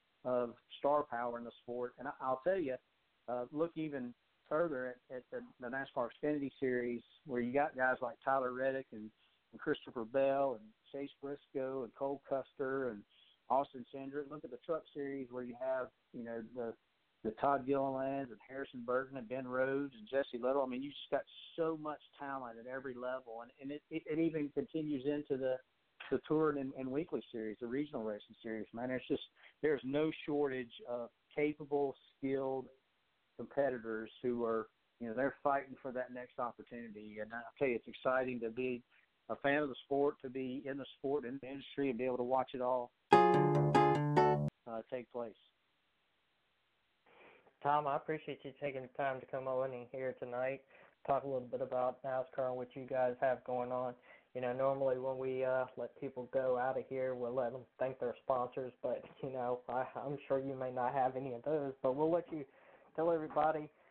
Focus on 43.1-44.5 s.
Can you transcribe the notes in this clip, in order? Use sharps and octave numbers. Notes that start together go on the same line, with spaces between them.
F#3 F4 G#4
D3
D2
D3 F4 G#4
D3
D2 F#4 A4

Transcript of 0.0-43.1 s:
of star power in the sport. And I, I'll tell you, uh, look even further at, at the, the NASCAR Xfinity Series, where you got guys like Tyler Reddick and, and Christopher Bell and Chase Briscoe and Cole Custer and Austin Cindric. Look at the Truck Series, where you have you know the the Todd Gillilands and Harrison Burton and Ben Rhodes and Jesse Little. I mean, you just got so much talent at every level, and and it it, it even continues into the the tour and, and weekly series, the regional racing series. Man, it's just there's no shortage of capable, skilled competitors who are you know they're fighting for that next opportunity. And I tell you, it's exciting to be a fan of the sport, to be in the sport in the industry, and be able to watch it all